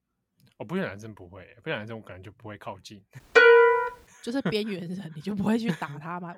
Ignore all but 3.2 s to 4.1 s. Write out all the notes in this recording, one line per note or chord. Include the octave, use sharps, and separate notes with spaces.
A#4 B4 F#6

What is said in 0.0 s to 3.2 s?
我不喜欢男生不会，不喜欢男生我可能就不会靠近。